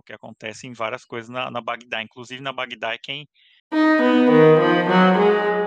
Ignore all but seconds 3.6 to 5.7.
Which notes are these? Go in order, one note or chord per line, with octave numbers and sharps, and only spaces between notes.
D#4
B3
D#3
F3
F#3
G#3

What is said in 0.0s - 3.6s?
O que acontece em várias coisas na, na Bagdá. Inclusive na Bagdá, quem